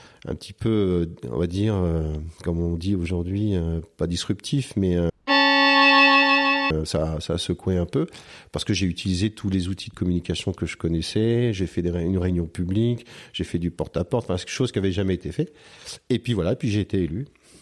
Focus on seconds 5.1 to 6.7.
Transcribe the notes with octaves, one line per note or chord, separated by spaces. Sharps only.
C#4 A5